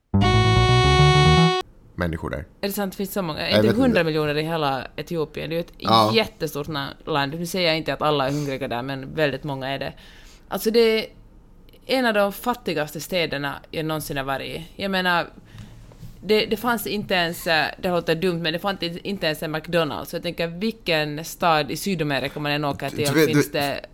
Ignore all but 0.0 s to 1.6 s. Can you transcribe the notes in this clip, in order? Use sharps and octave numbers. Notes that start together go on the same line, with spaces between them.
G2
G#1 G#2 F#4
A1 A2
A1 A2
A#1 A#2
B1 B2
C#2 C#3
D2 D3
D2 D3
D#2 D#3
E3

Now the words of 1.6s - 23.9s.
människor där. Är det sant? Det finns så många? Jag Inte vet inte. 100 miljoner i hela Etiopien. Det är ju ett Ja. jättestort land. Nu säger jag inte att alla är hungriga där, men väldigt många är det. Alltså det är en av de fattigaste städerna jag någonsin har varit i. Jag menar, det, det fanns inte ens, eh, det låter dumt, men det fanns inte ens en McDonalds. Så jag tänker, vilken stad i Sydamerika man än åker till Du finns du- det